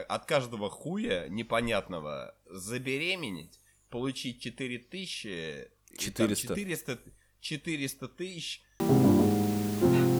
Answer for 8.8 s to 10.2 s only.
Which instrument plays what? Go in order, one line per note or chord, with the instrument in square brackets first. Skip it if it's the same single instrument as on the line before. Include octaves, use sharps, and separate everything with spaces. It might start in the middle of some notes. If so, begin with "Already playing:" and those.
Already playing: [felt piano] E3 G3 A#3
[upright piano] G#2 C3
G2 A#2
G#2
[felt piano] C3 F3 C4 F4